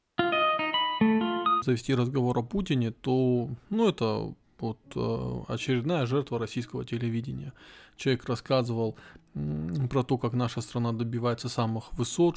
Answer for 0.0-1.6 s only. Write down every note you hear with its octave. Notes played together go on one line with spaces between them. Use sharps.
F4
D#5
D#4
B5
A3
F4
D#6